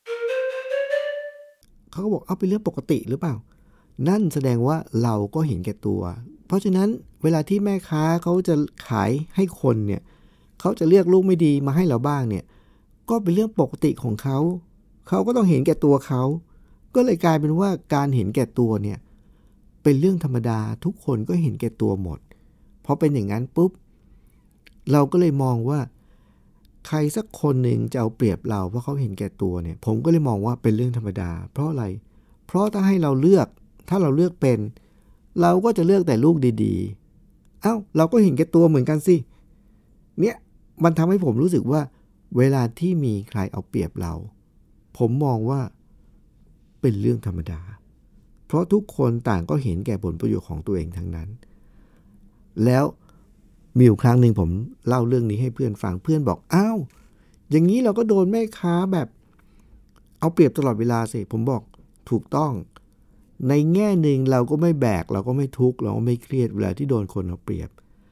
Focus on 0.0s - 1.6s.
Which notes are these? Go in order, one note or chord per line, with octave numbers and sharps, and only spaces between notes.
A#4
C5
C5
C#5
D5